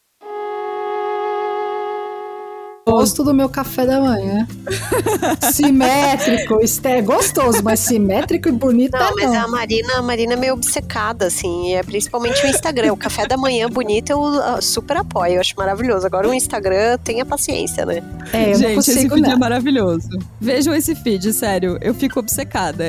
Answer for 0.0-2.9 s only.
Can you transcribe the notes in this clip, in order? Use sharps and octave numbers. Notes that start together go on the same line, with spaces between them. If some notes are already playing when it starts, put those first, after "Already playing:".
F#4 G#4